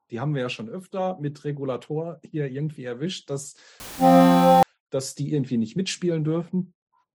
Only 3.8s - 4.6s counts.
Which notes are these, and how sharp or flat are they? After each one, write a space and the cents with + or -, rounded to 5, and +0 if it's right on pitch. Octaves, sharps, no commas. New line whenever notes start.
F3 +20 C4 +0